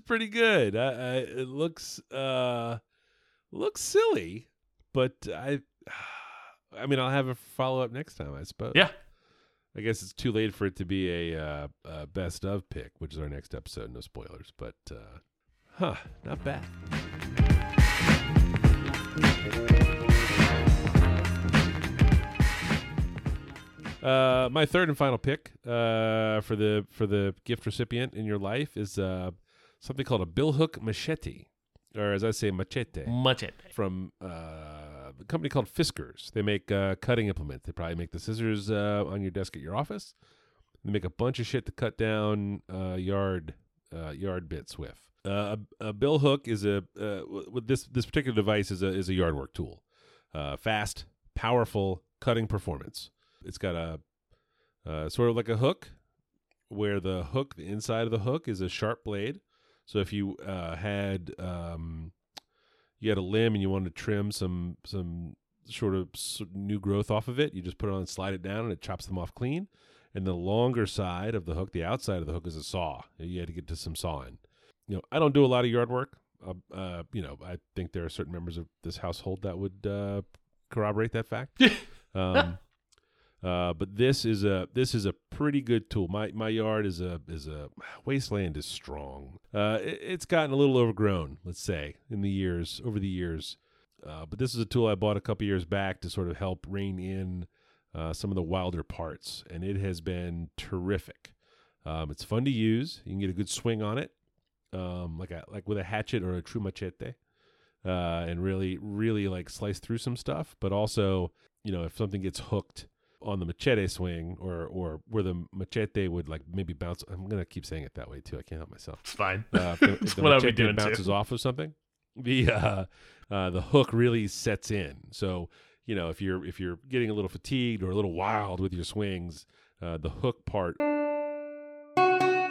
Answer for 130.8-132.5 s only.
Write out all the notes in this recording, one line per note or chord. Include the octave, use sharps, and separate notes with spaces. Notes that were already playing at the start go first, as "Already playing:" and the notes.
Already playing: D4
F#4
F#4